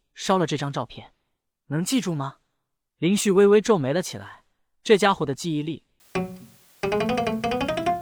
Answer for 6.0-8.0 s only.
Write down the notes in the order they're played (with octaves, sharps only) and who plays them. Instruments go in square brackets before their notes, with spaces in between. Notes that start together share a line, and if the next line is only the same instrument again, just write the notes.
[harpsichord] F#3
G3
G#3
A3
B3
A#3
A3
A#3
B3
C#4
D#4
E4
F4